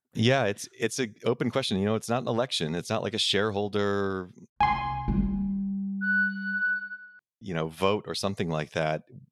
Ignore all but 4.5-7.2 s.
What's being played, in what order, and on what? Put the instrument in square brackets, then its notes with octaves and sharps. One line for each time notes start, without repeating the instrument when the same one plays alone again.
[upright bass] C2 [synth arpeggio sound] G#5 C6
[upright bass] G3
[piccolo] F#6